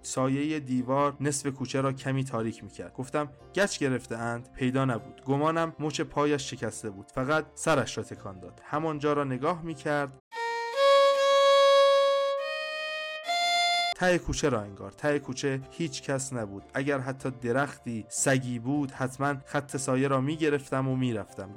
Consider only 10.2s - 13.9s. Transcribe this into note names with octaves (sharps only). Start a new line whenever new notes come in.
A#4
C#5
C#5
D#5
F5